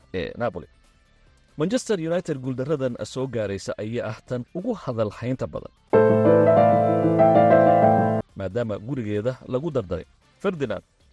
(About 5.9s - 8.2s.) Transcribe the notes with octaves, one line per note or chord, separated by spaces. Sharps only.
A2 A4 C5
A2
E3 B4 D5
E3
E5
A2 D5 F5
A2
E3
E3
A2 E5 G5
A2 D5 F5
E3 C5 E5
E3 D5 F5
A2 E5 G5
A2